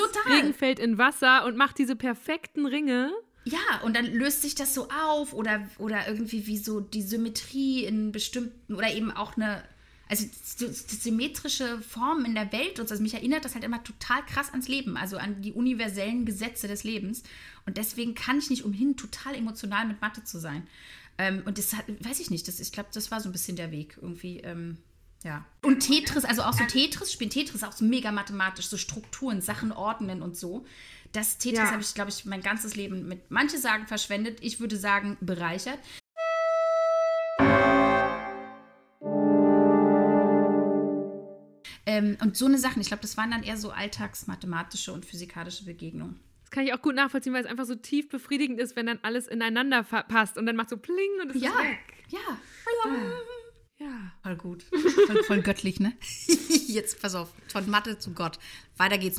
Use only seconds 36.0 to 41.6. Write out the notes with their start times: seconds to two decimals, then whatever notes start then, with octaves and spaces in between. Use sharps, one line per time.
36.18 E5
37.39 A1 G4 C5 G5
39.03 D3 G3 G#3 D4 G4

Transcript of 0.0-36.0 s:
Total. Regen fällt in Wasser und macht diese perfekten Ringe. Ja, und dann löst sich das so auf oder, oder irgendwie wie so die Symmetrie in bestimmten oder eben auch eine. also so, so symmetrische Formen in der Welt und so. Also mich erinnert das halt immer total krass ans Leben, also an die universellen Gesetze des Lebens. Und deswegen kann ich nicht umhin, total emotional mit Mathe zu sein. Ähm, und das hat, weiß ich nicht, das, ich glaube, das war so ein bisschen der Weg irgendwie. Ähm, ja. Und Tetris, also auch so Tetris, spielen Tetris auch so mega mathematisch, so Strukturen, Sachen ordnen und so. Das Tetris Ja. habe ich, glaube ich, mein ganzes Leben mit, manche sagen verschwendet, ich würde sagen bereichert.